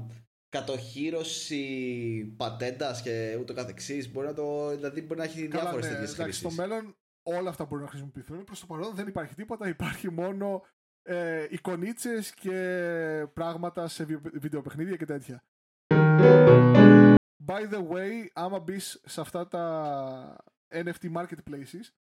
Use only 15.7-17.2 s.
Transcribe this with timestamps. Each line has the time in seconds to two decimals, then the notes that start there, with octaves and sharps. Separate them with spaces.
15.91 D#3
16.19 F#3 B3
16.47 B2
16.75 G#3 D4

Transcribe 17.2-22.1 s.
By the way, άμα μπεις σε αυτά τα NFT marketplaces,